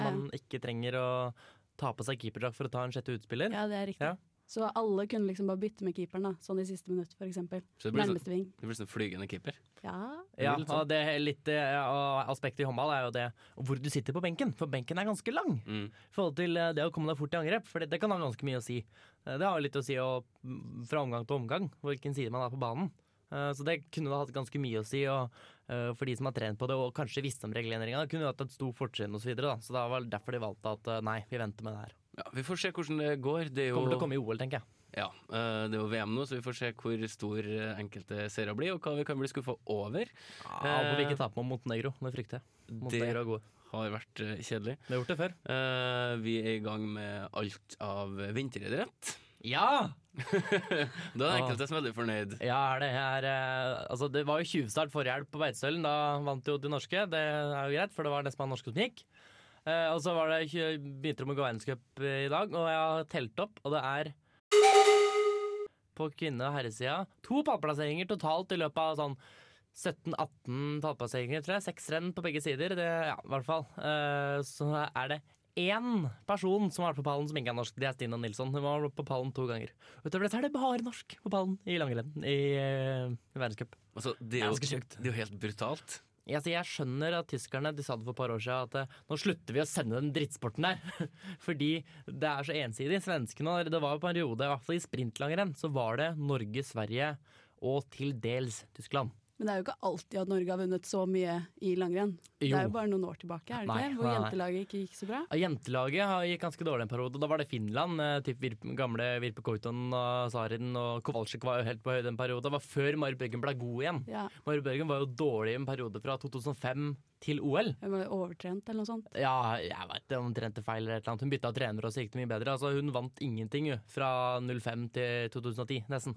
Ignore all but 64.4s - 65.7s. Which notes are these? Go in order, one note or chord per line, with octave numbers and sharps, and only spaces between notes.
G#4
G5
G#4
G#4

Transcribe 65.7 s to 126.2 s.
på kvinne- og herresida to pallplasseringer totalt i løpet av sånn 17-18 pallplasseringer, tror jeg. Seks renn på begge sider, det, ja, i hvert fall. Eh, så er det én person som har vært på pallen som ikke er norsk. Det er Stina Nilsson. Hun var på pallen to ganger. Utover dette er det bare norsk på pallen i langrenn i, eh, i verdenscup. Altså, det, er jo, det er jo helt brutalt. Jeg, jeg skjønner at tyskerne de sa det for et par år siden at eh, nå slutter vi å sende den drittsporten der. Fordi det er så ensidig. Svenskene Det var jo på en periode, i hvert fall i sprintlangrenn, så var det Norge, Sverige og til dels Tyskland. Men det er jo ikke alltid at Norge har vunnet så mye i langrenn. Det er jo bare noen år tilbake, er det Nei, ikke? Hvor nei. jentelaget ikke gikk så bra. Ja, Jentelaget gikk ganske dårlig en periode. Da var det Finland. eh, Typ gamle Virpe Koiton og Sarin og Kowalczyk var jo helt på høyde en periode. Det var før Marit Bjørgen ble god igjen. Ja, Marit Bjørgen var jo dårlig en periode fra 2005 til OL. Hun var overtrent eller noe sånt. Ja, jeg vet ikke om hun trente feil eller noe. Hun bytta trener, og så gikk det mye bedre. Altså, hun vant ingenting jo, fra 05 til 2010, nesten.